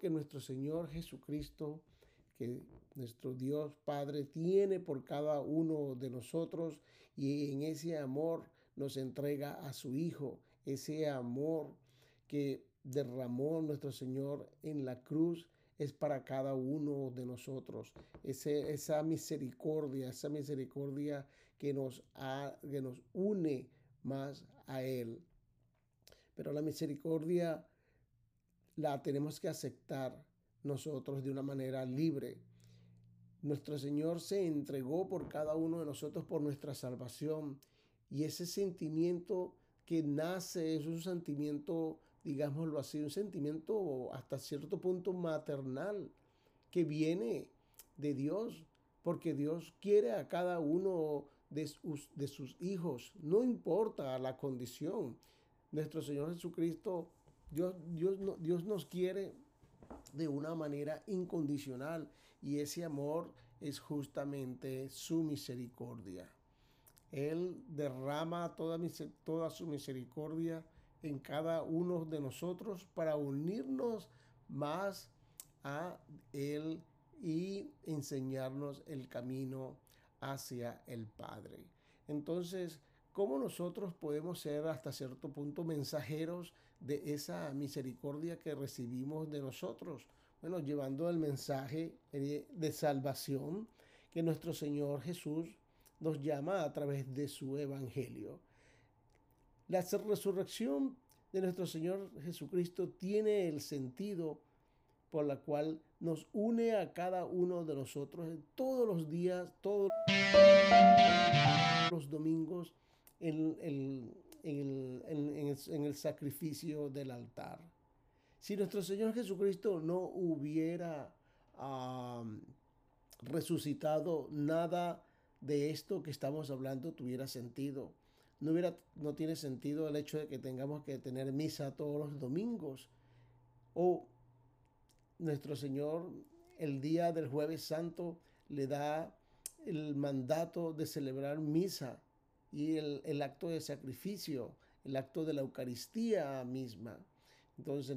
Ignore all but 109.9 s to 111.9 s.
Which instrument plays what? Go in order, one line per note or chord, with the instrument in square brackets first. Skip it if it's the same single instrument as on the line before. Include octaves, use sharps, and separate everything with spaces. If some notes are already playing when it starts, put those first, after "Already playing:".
Already playing: [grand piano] E5
[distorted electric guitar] G3
[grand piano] D5
F5
[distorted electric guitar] G3
[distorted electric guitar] F3 [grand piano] F5
[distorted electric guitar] D3
[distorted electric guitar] D3 [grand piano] G5
[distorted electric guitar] E3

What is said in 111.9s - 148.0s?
los domingos, en el, en el, sacrificio del altar. Si nuestro Señor Jesucristo no hubiera resucitado, nada de esto que estamos hablando tuviera sentido. No, hubiera, no tiene sentido el hecho de que tengamos que tener misa todos los domingos. O nuestro Señor el día del jueves santo le da el mandato de celebrar misa y el, acto de sacrificio, el acto de la Eucaristía misma. Entonces,